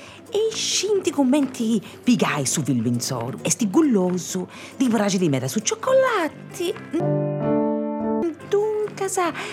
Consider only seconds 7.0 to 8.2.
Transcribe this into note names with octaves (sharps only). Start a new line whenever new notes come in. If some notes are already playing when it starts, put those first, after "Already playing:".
Already playing: D3 G3 D4 F4
A3 D4 A4
A3 D4 A4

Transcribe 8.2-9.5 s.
Dunque casa